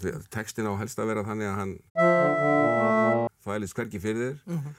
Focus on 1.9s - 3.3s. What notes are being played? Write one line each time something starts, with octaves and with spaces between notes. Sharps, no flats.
F3 E5
D3
D3
A#2
A3
A#2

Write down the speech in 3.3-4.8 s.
þvælist hvergi fyrir þér